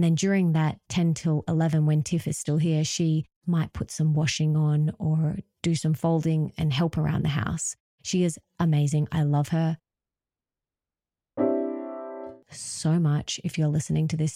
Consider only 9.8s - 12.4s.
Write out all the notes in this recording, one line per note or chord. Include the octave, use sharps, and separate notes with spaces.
C4 D4 E4 G4 C#5